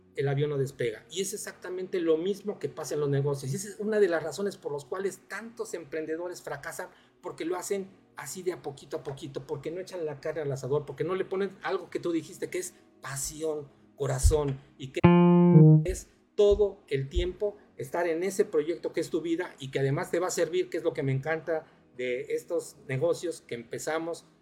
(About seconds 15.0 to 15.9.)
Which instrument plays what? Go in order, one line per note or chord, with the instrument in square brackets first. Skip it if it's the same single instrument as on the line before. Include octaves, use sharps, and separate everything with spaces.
[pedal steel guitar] F3
[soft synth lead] D#3